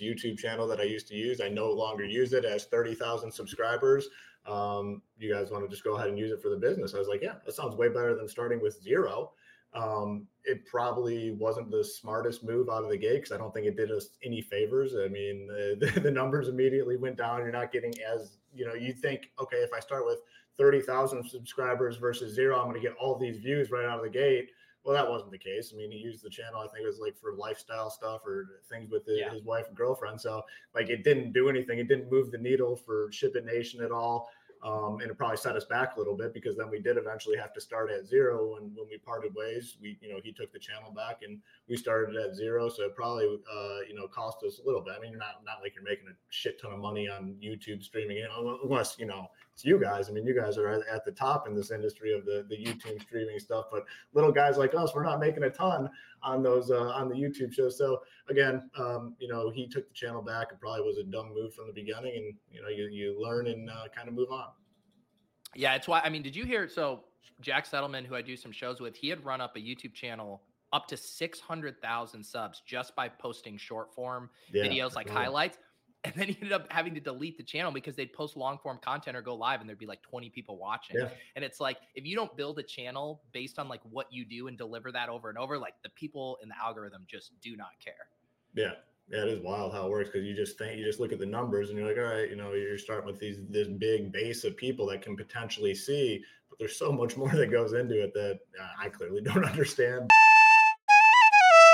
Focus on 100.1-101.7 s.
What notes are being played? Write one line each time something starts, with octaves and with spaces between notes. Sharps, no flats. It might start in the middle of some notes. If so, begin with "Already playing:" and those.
Already playing: A5
G#5
A5
B5
A5
G#5
F#5
E5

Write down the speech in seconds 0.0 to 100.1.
YouTube channel that I used to use. I no longer use it. It has thirty thousand subscribers. Um, you guys want to just go ahead and use it for the business?" I was like, "Yeah, that sounds way better than starting with zero. Um, it probably wasn't the smartest move out of the gate because I don't think it did us any favors. I mean, the, the numbers immediately went down. You're not getting as you know. You think, okay, if I start with 30,000 subscribers versus zero, I'm going to get all these views right out of the gate. Well, that wasn't the case. I mean, he used the channel, I think it was like for lifestyle stuff or things with his, Yeah. his wife and girlfriend. So, like, it didn't do anything. It didn't move the needle for Ship It Nation at all. Um, and it probably set us back a little bit because then we did eventually have to start at zero. And when we parted ways, we, you know, he took the channel back and we started at zero. So it probably, uh, you know, cost us a little bit. I mean, you're not, not like you're making a shit ton of money on YouTube streaming, unless, you know, it's you guys. I mean, you guys are at, the top in this industry of the, the YouTube streaming stuff, but little guys like us, we're not making a ton on those, uh, on the YouTube show. So again, um, you know, he took the channel back. It probably was a dumb move from the beginning and, you know, you, you learn and uh, kind of move on. Yeah, it's why I mean, did you hear so Jack Settleman, who I do some shows with, he had run up a YouTube channel up to 600,000 subs just by posting short form Yeah, videos like yeah. highlights. And then he ended up having to delete the channel because they'd post long form content or go live and there'd be like 20 people watching. Yeah. And it's like, if you don't build a channel based on like what you do and deliver that over and over, like the people in the algorithm just do not care. Yeah. Yeah, it is wild how it works because you just think you just look at the numbers and you're like, all right, you know, you're starting with these this big base of people that can potentially see, but there's so much more that goes into it that uh, I clearly don't understand.